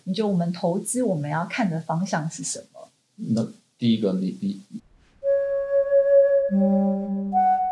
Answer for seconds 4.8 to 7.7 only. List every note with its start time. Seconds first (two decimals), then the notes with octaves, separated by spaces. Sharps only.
5.24 C#5
6.50 G3
7.34 F#5